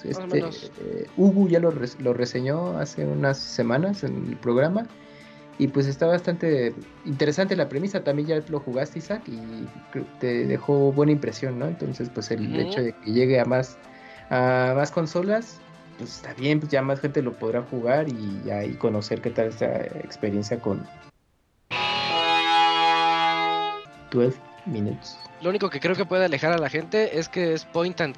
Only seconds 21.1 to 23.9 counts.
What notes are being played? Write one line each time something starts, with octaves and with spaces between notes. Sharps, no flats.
B2 G#4
E3 G#4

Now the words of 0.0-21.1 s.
Este, eh, Ubu ya lo, lo reseñó hace unas semanas en el programa. Y pues está bastante interesante la premisa. También ya lo jugaste, Isaac, y te dejó buena impresión, ¿no? Entonces, pues el hecho de que llegue a más, a más consolas, pues está bien, pues ya más gente lo podrá jugar y ya y conocer qué tal esta experiencia con